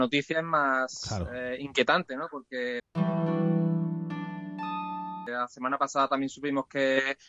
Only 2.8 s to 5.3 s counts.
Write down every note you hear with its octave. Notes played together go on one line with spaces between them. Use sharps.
E3 F#3 G3 A3
D4 F#4
D4
A5 D#6